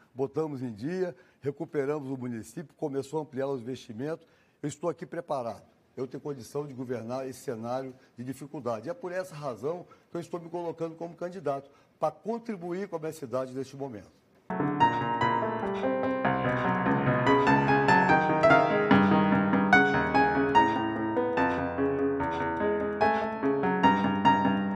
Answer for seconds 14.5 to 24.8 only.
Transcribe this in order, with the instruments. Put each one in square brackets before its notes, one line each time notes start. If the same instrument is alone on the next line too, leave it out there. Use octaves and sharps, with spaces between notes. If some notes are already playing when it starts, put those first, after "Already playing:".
Already playing: [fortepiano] F#3 A3
D3
A#2 A#5
A#2
A#2 B5
A3
G3
C4
C4
C2
B2
F#3
C#2
B2
C#3 B5
C#2 A5
C#3 G#5
F#3 A5
D#3 G5
D#3
E5
D#3 F5
G#3
G2
D#3
G2
G2
C#3 F#5
D#2
C#3 G#5
C#3
A2 A#5
A2
A2
B3
F2 A5
F2
C#3
C#3
E2
E2
G#3
G#3
A3 G#5
A3
C#3
F#3
G2 A#5
G2
G2 A#5
G2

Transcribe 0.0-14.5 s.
Botamos em dia, recuperamos o município, começou a ampliar os investimentos. Eu estou aqui preparado eu ter condição de governar esse cenário de dificuldade. E é por essa razão que eu estou me colocando como candidato, para contribuir com a minha cidade neste momento.